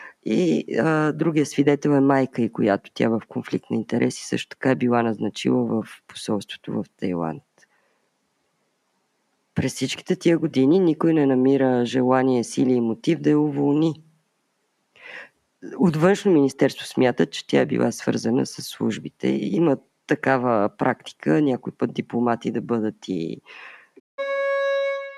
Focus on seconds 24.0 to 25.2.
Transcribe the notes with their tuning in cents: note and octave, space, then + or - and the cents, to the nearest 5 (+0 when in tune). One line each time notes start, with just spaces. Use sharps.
C#5 -5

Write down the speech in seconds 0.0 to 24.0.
и а, другия свидетел е майка и която тя в конфликт на интереси също така е била назначила в посолството в Тайланд. През всичките тия години никой не намира желание, сили и мотив да я уволни. От външно министерство смята, че тя е била свързана с службите. Има такава практика някой път дипломати да бъдат и